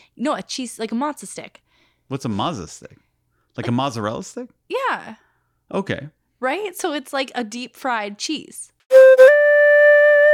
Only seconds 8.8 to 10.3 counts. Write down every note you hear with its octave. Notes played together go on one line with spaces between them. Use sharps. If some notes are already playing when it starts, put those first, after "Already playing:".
C5
C5
D5